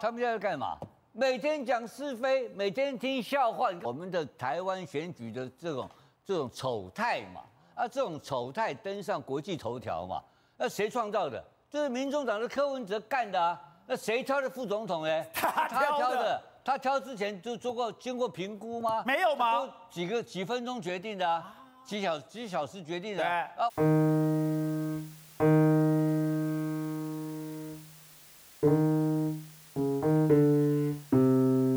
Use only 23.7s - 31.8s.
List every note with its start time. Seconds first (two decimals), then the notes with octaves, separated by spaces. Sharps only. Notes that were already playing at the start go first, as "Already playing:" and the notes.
23.78 D#3
25.40 D#3
28.63 D3
28.67 D#3
29.76 C#3
30.02 D#3
30.30 D3
31.12 C3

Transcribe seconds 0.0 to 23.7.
他们现在干嘛？每天讲是非，每天听笑话。我们的台湾选举的这种这种丑态嘛，啊，这种丑态登上国际头条嘛，那谁创造的？这是民众党的柯文哲干的啊，那谁挑的副总统呢？他挑的，他挑之前就做过经过评估吗？没有吗？几个几分钟决定的啊，几小几小时决定的啊，啊？